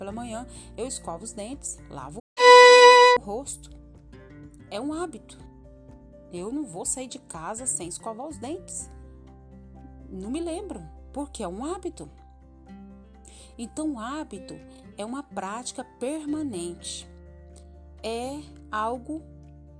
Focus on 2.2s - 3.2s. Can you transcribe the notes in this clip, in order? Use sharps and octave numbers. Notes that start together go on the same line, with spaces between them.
B4 B5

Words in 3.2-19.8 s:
o rosto. É um hábito. Eu não vou sair de casa sem escovar os dentes. Não me lembro, porque é um hábito. Então, o hábito é uma prática permanente. É algo,